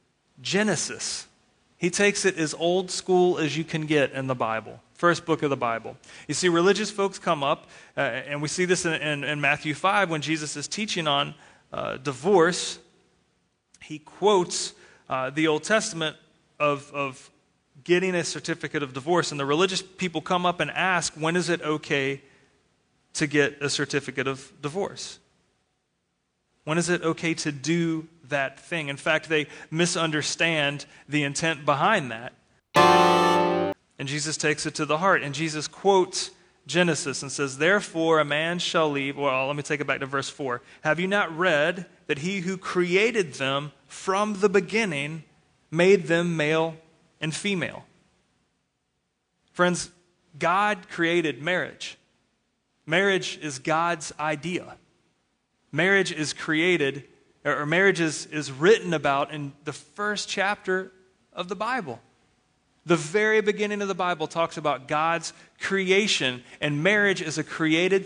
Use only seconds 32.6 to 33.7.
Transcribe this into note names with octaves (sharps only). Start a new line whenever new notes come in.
F3 D4 F#4 G4 A4 D5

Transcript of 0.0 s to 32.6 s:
Genesis. He takes it as old school as you can get in the Bible first book of the Bible. You see, religious folks come up, uh, and we see this in, in, in, Matthew 5 when Jesus is teaching on uh, divorce. He quotes uh, the Old Testament of, of getting a certificate of divorce, and the religious people come up and ask, when is it okay to get a certificate of divorce? When is it okay to do that thing? In fact, they misunderstand the intent behind that.